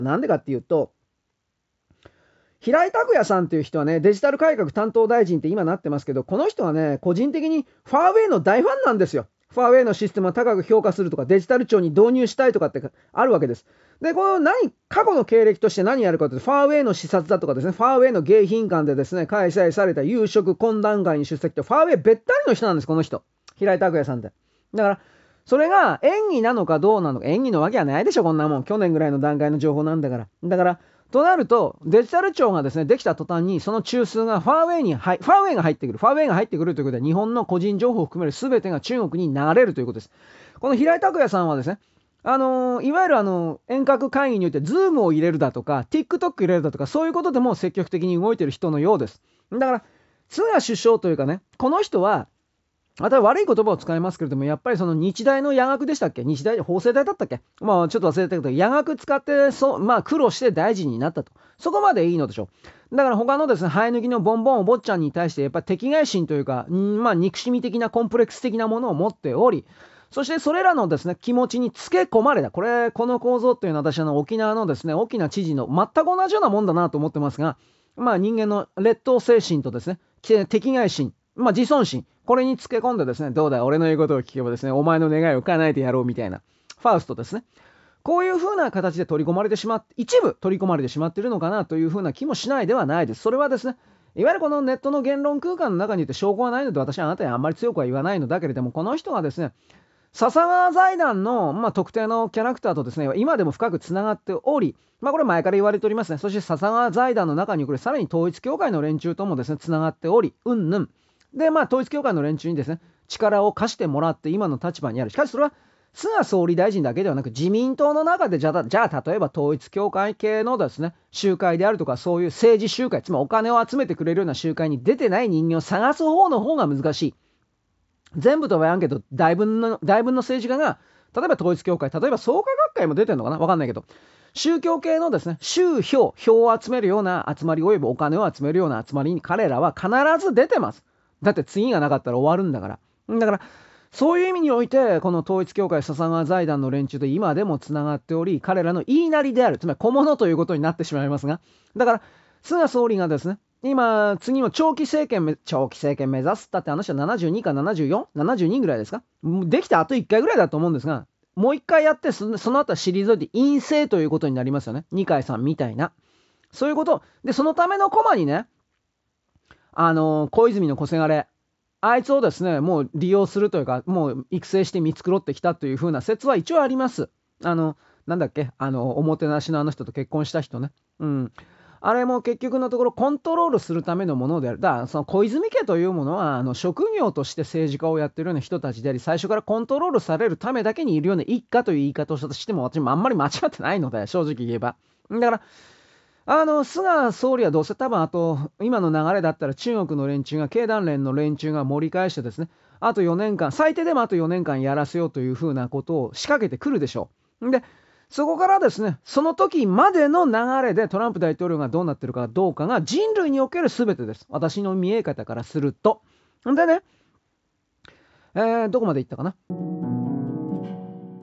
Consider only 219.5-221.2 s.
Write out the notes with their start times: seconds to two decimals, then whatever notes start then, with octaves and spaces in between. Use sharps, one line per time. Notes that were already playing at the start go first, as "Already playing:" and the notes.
Already playing: D#3 F3 F#3
219.60 D#3
219.83 B2
220.06 C#3
220.29 D#3
220.51 F#3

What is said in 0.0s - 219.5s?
なんでかっていうと、平井拓也さんっていう人はね、デジタル改革担当大臣って今なってますけど、この人はね、個人的にファーウェイの大ファンなんですよ。ファーウェイのシステムを高く評価するとか、デジタル庁に導入したいとかってあるわけです。で、この何、過去の経歴として何やるかというと、ファーウェイの視察だとかですね、ファーウェイの迎賓館でですね、開催された夕食懇談会に出席と、ファーウェイべったりの人なんです、この人。平井拓也さんって。だから、それが演技なのかどうなのか、演技のわけはないでしょ、こんなもん。去年ぐらいの段階の情報なんだから。だから、となると、デジタル庁がですね、できた途端に、その中枢がファーウェイに入、ファーウェイが入ってくる。ファーウェイが入ってくるということで、日本の個人情報を含める全てが中国に流れるということです。この平井卓也さんはですね、あのー、いわゆるあの、遠隔会議において、ズームを入れるだとか、TikTok 入れるだとか、そういうことでも積極的に動いてる人のようです。だから、菅首相というかね、この人は、また悪い言葉を使いますけれども、やっぱりその日大の夜学でしたっけ？日大、法政大だったっけ？まあちょっと忘れたけど、夜学使って、そう、まあ苦労して大臣になったと。そこまでいいのでしょう。だから他のですね、生え抜きのボンボンお坊ちゃんに対して、やっぱ敵外心というか、んまあ憎しみ的なコンプレックス的なものを持っており、そしてそれらのですね、気持ちにつけ込まれた。これ、この構造っていうのは私はの沖縄のですね、大きな知事の全く同じようなもんだなと思ってますが、まあ人間の劣等精神とですね、敵外心、まあ自尊心、これにつけ込んでですね、どうだ、俺の言うことを聞けばですね、お前の願いを叶えてやろうみたいな、ファウストですね。こういう風な形で取り込まれてしまって、一部取り込まれてしまっているのかなという風な気もしないではないです。それはですね、いわゆるこのネットの言論空間の中にいて証拠がないので私はあなたにあんまり強くは言わないのだけれども、この人がですね、笹川財団の、まあ、特定のキャラクターとですね、今でも深く繋がっており、まあ、これ前から言われておりますね。そして笹川財団の中にこれさらに統一教会の連中ともですね、繋がっており、うんぬん。で、まあ、統一教会の連中にですね、力を貸してもらって今の立場にある。しかしそれは、菅総理大臣だけではなく自民党の中でじゃあ、じゃあ例えば統一教会系のですね、集会であるとかそういう政治集会、つまりお金を集めてくれるような集会に出てない人間を探す方の方が難しい。全部とは言わんけど、大分の、大分の政治家が、例えば統一教会、例えば創価学会も出てんのかな？わかんないけど、宗教系のですね、宗票、票を集めるような集まり及びお金を集めるような集まりに彼らは必ず出てます。だって次がなかったら終わるんだから。だから、そういう意味において、この統一教会笹川財団の連中と今でも繋がっており、彼らの言いなりである、つまり小物ということになってしまいますが、だから、菅総理がですね、今、次の長期政権、長期政権目指すったって話は72か 74?72 ぐらいですか？できたあと1回ぐらいだと思うんですが、もう1回やってそ、その後は退いて陰性ということになりますよね。二階さんみたいな。そういうこと。で、そのためのコマにね、あの、小泉の小せがれ、あいつをですね、もう利用するというか、もう育成して見繕ってきたというふうな説は一応あります。あの、なんだっけ？あの、おもてなしのあの人と結婚した人ね。うん。あれも結局のところコントロールするためのものである。だから、その小泉家というものは、あの、職業として政治家をやってるような人たちであり、最初からコントロールされるためだけにいるような一家という言い方をしたとしても、私もあんまり間違ってないので、正直言えば。だから、あの、菅総理はどうせ多分あと、今の流れだったら中国の連中が、経団連の連中が盛り返してですね、あと4年間、最低でもあと4年間やらせようというふうなことを仕掛けてくるでしょ う。で、そこからですね、その時までの流れでトランプ大統領がどうなってるかどうかが人類における全てです。私の見え方からすると。んでね、えー、どこまで行ったかな？